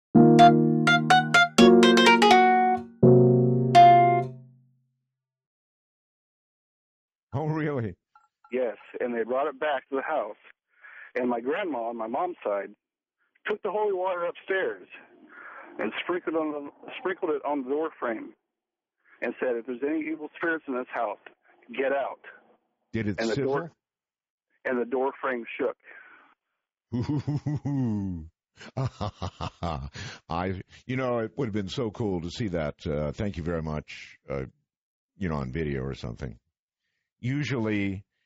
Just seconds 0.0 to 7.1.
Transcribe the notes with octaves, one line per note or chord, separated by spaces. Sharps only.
D#3 A#3 F4
F5
F5
F#5
F5
F#3 A#3 F4 C#5
C5
C5
A#4
G#4
F#4
C3 F#3 A#3
F4